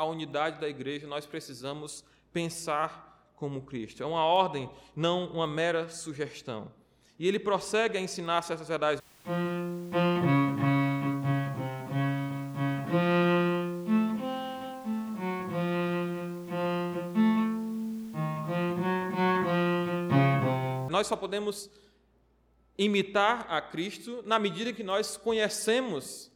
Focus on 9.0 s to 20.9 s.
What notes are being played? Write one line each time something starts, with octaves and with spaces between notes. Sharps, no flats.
F3
F3
C#3
C#3
C#3
C3
C#3
C#3
F3
A3
C4
A3
F#3
F3
F3
A3
D#3
F3
F#3
F#3
F3
C#3
C3